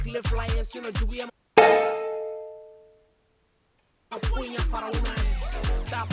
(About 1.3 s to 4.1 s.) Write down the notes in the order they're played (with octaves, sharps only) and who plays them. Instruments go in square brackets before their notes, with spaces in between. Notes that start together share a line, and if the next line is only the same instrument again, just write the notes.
[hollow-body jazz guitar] A4 D#5 F5 G#5 A5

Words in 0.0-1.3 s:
cliff lions, you know, Jiggy, I'm